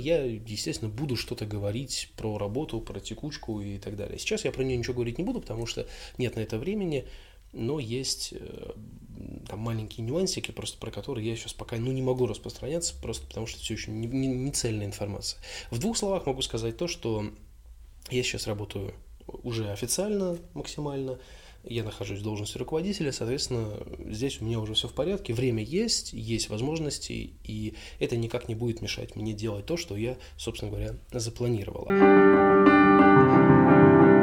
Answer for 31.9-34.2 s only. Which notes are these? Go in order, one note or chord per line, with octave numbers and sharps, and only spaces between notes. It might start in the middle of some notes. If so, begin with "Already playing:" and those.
Already playing: G3
D4 G4
G3
D4 G4
G3
D4 G4
G3
D4 G4
C3
E3 G3 D4
C3
E3 G3 D4
C3
E3 G3 D4